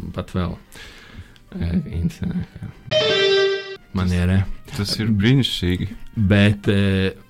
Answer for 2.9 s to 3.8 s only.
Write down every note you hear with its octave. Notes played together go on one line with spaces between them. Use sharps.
D#5
A4
G4